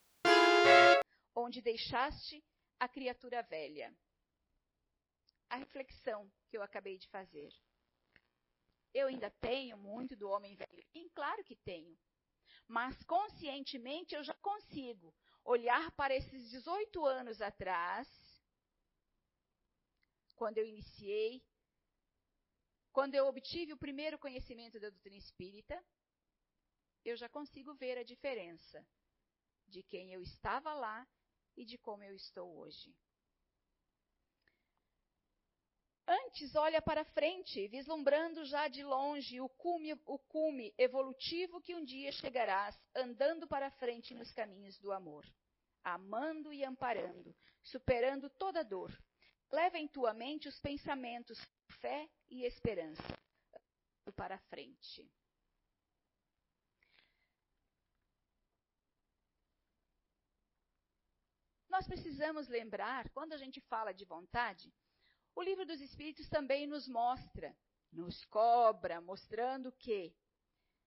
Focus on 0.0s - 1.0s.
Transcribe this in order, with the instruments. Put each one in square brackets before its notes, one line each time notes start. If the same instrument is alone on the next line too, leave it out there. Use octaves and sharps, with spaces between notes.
[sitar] A3 E4 G#4 [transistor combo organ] F4
[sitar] A#2 [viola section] C#5 E5 F5